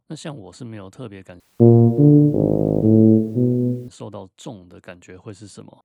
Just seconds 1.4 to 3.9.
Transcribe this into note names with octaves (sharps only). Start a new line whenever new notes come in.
A#2
D3
G#1
A2
B2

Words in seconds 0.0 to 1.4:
那像我是没有特别感。